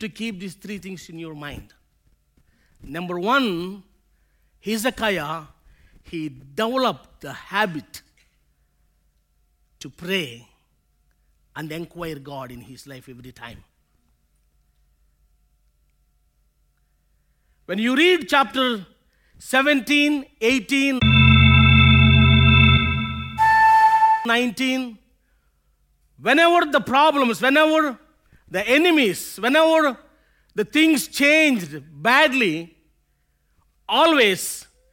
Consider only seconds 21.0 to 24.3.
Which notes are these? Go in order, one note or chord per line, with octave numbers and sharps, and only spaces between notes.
E2 C3 A3
A5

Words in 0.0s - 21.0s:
to keep these three things in your mind. Number one, Hezekiah, he developed the habit to pray and inquire God in his life every time. When you read chapter 17, 18,